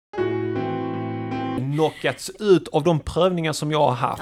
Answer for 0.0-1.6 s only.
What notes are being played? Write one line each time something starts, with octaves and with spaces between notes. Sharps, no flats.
G#4
A2 F#4
E3 C4
A2
E3 C4